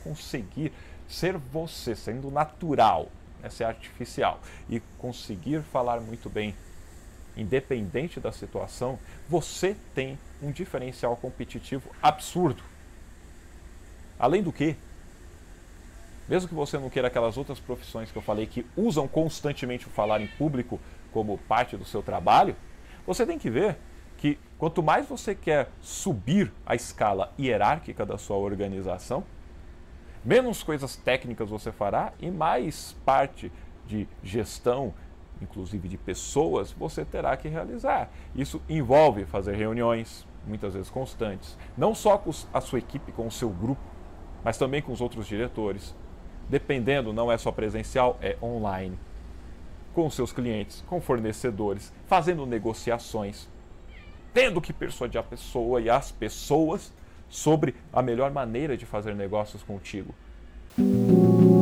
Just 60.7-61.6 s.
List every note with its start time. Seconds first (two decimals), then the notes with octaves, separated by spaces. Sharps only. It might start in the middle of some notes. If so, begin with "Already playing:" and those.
60.78 G3 B3
60.93 A#2
61.09 F3 G#3 C#4 F#4
61.24 A#2
61.39 F3 G#3 C#4 F#4